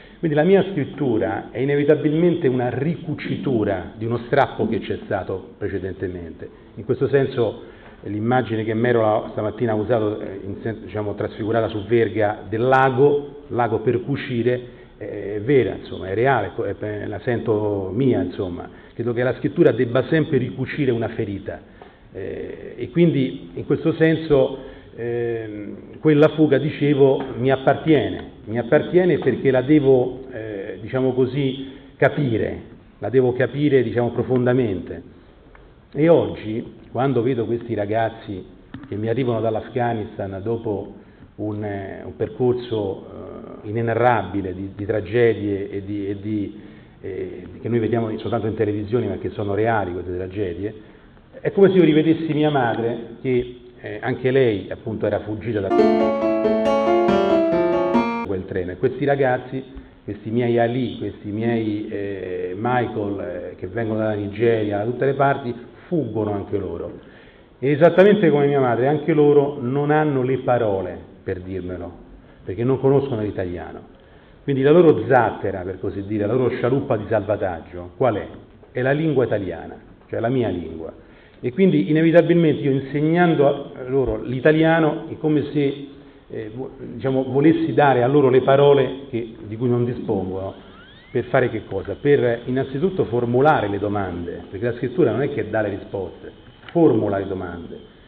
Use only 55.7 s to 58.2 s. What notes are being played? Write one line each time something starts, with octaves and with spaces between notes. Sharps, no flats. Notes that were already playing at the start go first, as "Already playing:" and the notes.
Already playing: A#3 D4 F4
A3
C#4
E4
A3
C#4
F4
G3
E4
F3
C#4
A#3